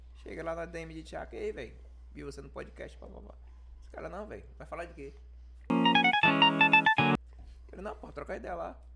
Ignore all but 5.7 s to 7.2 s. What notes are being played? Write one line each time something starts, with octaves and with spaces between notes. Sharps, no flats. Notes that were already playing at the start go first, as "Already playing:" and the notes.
Already playing: F3 A#3 C#4
A#5
G#5
F#5
G#5
E3 G#3 C#4 A5
A#5
A5
A5
A5
D3 F#3 A#3 G#5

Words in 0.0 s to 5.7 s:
Chega lá na DM de Tchaca, e aí, velho, vi você no podcast, pá, pá, pá. Os caras, não, velho, vai falar de quê?